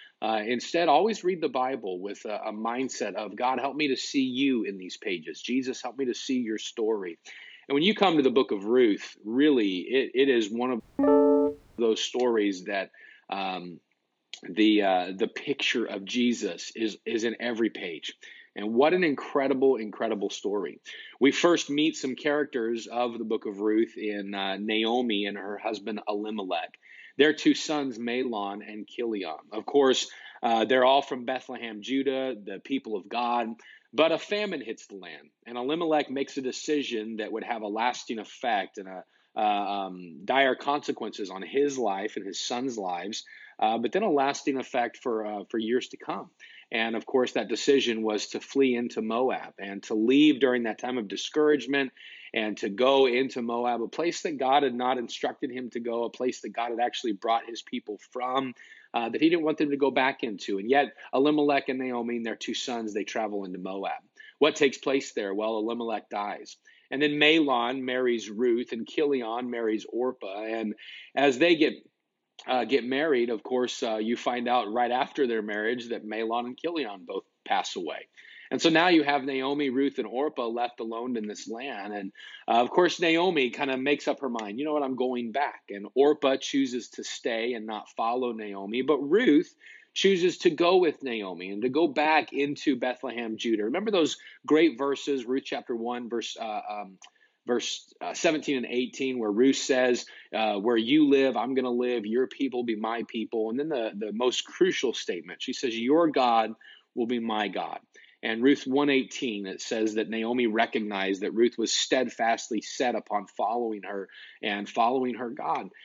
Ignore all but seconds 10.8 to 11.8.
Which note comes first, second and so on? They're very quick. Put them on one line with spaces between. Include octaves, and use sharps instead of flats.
C#4 D5 A4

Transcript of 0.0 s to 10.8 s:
Uh, instead, always read the Bible with a, a, mindset of God, help me to see you in these pages. Jesus, help me to see your story. And when you come to the book of Ruth, really, it, it is one of